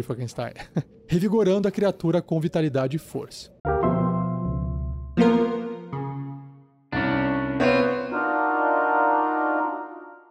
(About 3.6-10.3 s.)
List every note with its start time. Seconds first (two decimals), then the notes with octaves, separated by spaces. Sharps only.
3.65 D2 G4 A#4 F5
3.83 B2 F3 E5 C6
4.45 C#2
5.17 F3 A#3 B3 F4 A#4
5.93 C#3
6.92 C2 C#4 D4
7.60 B3 C4 F4 C#5
8.12 D4 D#4 F4 F#4 A#4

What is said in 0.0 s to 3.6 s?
Frankenstein, revigorando a criatura com vitalidade e força.